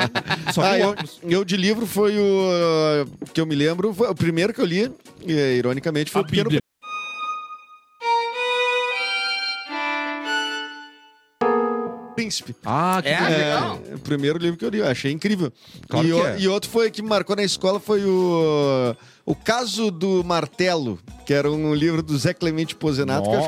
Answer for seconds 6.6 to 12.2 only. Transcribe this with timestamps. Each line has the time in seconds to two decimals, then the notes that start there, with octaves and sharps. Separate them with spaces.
6.85 D#6
8.02 A#4 A#5
8.34 B4 D#6
8.93 G5 F6
9.67 D4 E4
10.22 A4 F#6
11.41 A#3 B3 G#4 A4